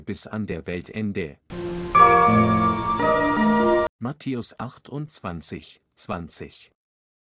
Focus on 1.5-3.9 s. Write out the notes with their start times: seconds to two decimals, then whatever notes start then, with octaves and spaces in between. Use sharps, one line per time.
1.52 F3
1.95 F2 F3 A#3 G4 C#5 D6
2.26 F2 A2
2.99 E3 D4 A#4 D#5
3.36 A3 A#4
3.59 F4 D#5 G5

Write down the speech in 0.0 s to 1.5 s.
bis an der Weltende.